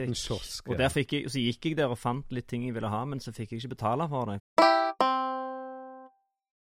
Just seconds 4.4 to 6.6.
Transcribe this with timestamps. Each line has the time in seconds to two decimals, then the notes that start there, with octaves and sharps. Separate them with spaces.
4.58 E4 G4
5.01 C4